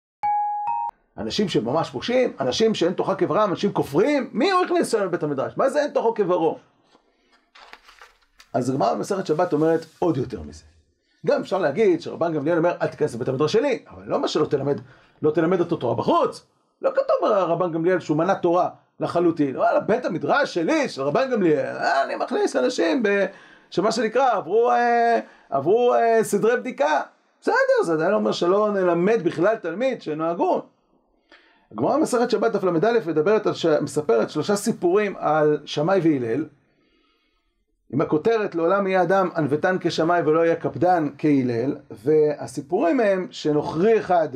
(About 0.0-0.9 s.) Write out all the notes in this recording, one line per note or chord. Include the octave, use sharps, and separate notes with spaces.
G#5
A#5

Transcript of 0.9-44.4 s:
אנשים שממש פושעים, אנשים שאין תוכה כברם, אנשים כופרים, מי הוא הכניס שם לבית המדרש? מה זה אין תוכו כברו? אז הגמרא במסכת שבת אומרת עוד יותר מזה. גם אפשר להגיד שרבן גמליאל אומר אל תיכנס לבית המדרש שלי, אבל לא מה שלא תלמד, לא תלמד אותו תורה בחוץ. לא כתוב ברבן גמליאל שהוא מנע תורה לחלוטין, וואלה בית המדרש שלי, של רבן גמליאל, אני מכניס אנשים ב... שמה שנקרא עברו, אה, עברו אה, סדרי בדיקה. בסדר, זה עדיין אומר שלא נלמד בכלל תלמיד שאינו הגון. הגמרא במסכת שבת דף ל"א מדברת על, ש... מספרת שלושה סיפורים על שמאי והלל. עם הכותרת לעולם יהיה אדם ענוותן כשמאי ולא יהיה קפדן כהלל והסיפורים הם שנוכרי אחד